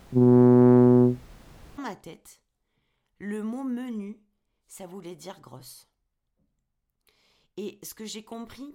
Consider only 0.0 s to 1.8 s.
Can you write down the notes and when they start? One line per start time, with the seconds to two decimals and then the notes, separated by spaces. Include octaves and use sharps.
0.15 B2